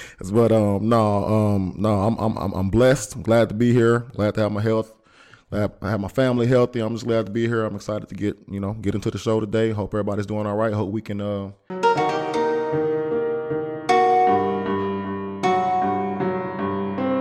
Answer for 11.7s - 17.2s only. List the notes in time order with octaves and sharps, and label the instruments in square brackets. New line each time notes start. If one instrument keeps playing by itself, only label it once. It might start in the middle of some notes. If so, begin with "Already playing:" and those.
Already playing: [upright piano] F#3
[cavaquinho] A#4
[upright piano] D#3 [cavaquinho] F#4
[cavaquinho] G4
[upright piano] A#3 [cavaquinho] D#4
[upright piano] D#3
A#3
D#3
[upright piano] A#3 [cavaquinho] F#4
[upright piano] G2
G2
G2
[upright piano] F#3 [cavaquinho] F#4
[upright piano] G2
F#3
G2
C4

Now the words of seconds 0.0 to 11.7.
but um, no, um, no, I'm I'm I'm I'm blessed. I'm glad to be here. Glad to have my health. I have my family healthy. I'm just glad to be here. I'm excited to get you know get into the show today. Hope everybody's doing all right. Hope we can uh